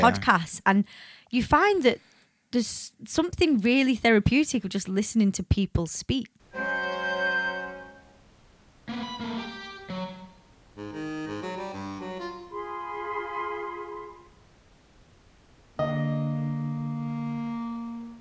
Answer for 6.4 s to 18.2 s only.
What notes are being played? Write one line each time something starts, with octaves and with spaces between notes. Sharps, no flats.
F#3 G#3 C#4 C5 G6
A#3 B3
B5
A3 A#3
G4
F#3
G#2
D#3
G#2
F#3
G3
G2
F#3
F4
F4 G#4 B5 C6
D3 A#3 D#5